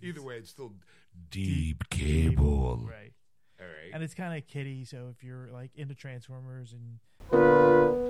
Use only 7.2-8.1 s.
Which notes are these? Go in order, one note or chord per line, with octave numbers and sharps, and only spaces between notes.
A#2 D3 B3 F4 B4